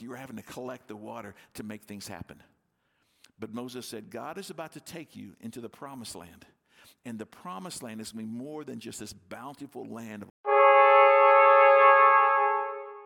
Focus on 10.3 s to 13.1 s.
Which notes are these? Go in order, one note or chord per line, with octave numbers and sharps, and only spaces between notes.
G#4 A4 C#5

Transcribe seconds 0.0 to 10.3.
You were having to collect the water to make things happen. But Moses said, God is about to take you into the promised land. And the promised land is going to be more than just this bountiful land of